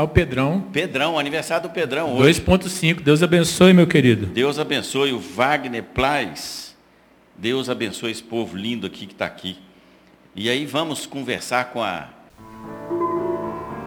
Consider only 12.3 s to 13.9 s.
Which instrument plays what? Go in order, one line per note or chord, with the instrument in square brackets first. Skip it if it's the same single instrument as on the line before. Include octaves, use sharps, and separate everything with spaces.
[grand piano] A2
E3 A3 D4
[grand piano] A2 [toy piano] F4
[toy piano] F#4
F4
[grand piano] E3 A3 D4
D2
D3 G3 A#3